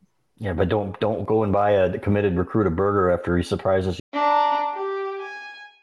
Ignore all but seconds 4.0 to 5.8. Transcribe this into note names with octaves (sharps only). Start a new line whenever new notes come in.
D4 A#5
G4
G#5